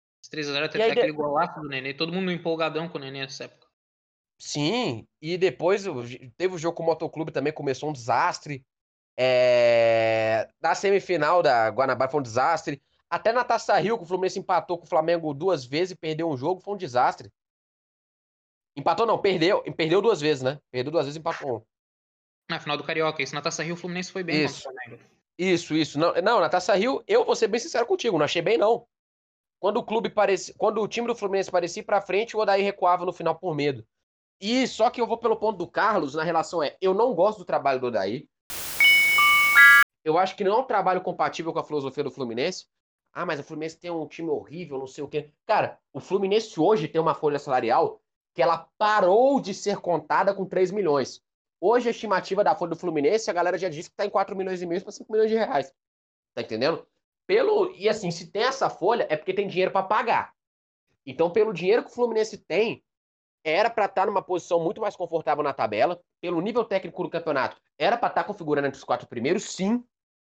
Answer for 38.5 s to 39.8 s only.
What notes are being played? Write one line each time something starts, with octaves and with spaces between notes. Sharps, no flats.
C#7 F#7
D6
F6 G#6 B6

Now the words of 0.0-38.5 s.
Esse 3x0 até aí, aquele golaço do Nenê, todo mundo empolgadão com o Nenê nessa época. Sim, e depois teve o jogo com o Motoclube também, começou um desastre. É... Na semifinal da Guanabara foi um desastre. Até na Taça Rio, que o Fluminense empatou com o Flamengo duas vezes e perdeu um jogo, foi um desastre. Empatou não, perdeu. Perdeu duas vezes, né? Perdeu duas vezes e empatou um. Na final do Carioca, isso na Taça Rio o Fluminense foi bem isso. Isso, isso. Não, não, na Taça Rio, eu vou ser bem sincero contigo, não achei bem não. Quando o clube parecia, quando o time do Fluminense parecia pra frente, o Odair recuava no final por medo. E só que eu vou pelo ponto do Carlos, na relação é, eu não gosto do trabalho do Odair.